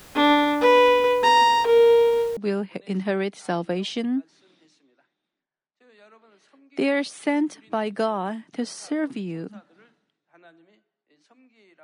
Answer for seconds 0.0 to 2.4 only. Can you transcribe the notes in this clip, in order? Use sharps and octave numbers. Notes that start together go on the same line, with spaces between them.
D4
B4
A#5
A#4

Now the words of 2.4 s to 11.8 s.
will inherit salvation? They are sent by God to serve you.